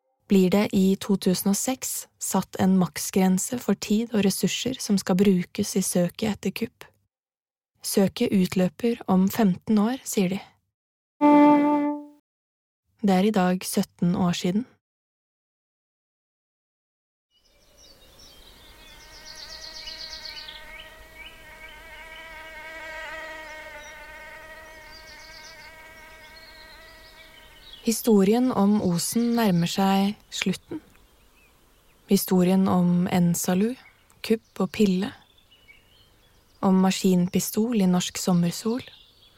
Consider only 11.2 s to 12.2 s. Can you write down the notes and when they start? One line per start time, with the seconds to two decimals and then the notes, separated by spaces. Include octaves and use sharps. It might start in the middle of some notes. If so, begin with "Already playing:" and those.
Already playing: D4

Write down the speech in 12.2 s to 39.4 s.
Det er i dag 17 år siden. Historien om Osen nærmer seg slutten. Historien om Ensalu, kupp og pille. Om maskinpistol i norsk sommersol.